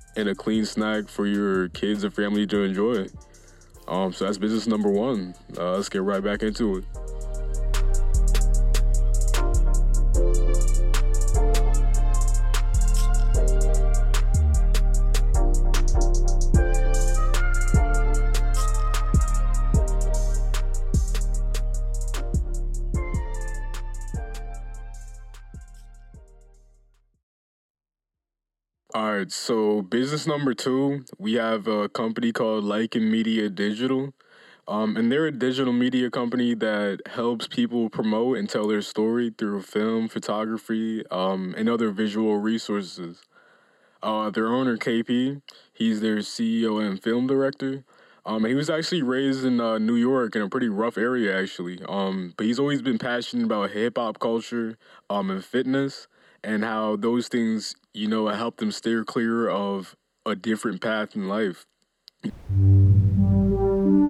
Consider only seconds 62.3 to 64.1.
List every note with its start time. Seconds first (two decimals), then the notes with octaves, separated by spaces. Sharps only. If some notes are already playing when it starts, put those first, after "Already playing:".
62.49 G2
62.83 A1
63.17 G3
63.51 G3
63.85 D4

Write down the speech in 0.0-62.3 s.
and a clean snack for your kids and family to enjoy. Um, so that's business number one. Uh, let's get right back into it. Right, so business number two, we have a company called Lycan Media Digital. Um, and they're a digital media company that helps people promote and tell their story through film, photography, um, and other visual resources. Uh, their owner, KP, he's their CEO and film director. Um, he was actually raised in uh, New York in a pretty rough area, actually. Um, but he's always been passionate about hip hop culture um, and fitness and how those things, you know, help them steer clear of a different path in life. You